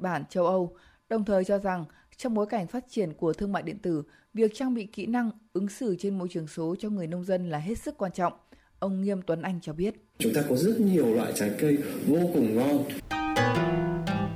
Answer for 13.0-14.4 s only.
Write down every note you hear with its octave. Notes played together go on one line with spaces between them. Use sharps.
D#4 G5 D#6
A#2 B3 B4 C#5
E3 F#3 F4
G#2 G3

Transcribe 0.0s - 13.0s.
Bản, châu Âu, đồng thời cho rằng trong bối cảnh phát triển của thương mại điện tử, việc trang bị kỹ năng ứng xử trên môi trường số cho người nông dân là hết sức quan trọng– Ông Nghiêm Tuấn Anh cho biết. Chúng ta có rất nhiều loại trái cây vô cùng ngon,